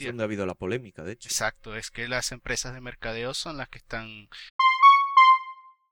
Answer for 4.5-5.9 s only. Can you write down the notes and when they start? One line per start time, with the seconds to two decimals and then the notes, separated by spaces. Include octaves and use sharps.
4.59 C6
4.83 C#6
5.17 C6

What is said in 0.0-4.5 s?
es donde ha habido la polémica, de hecho. Exacto, es que las empresas de mercadeo son las que están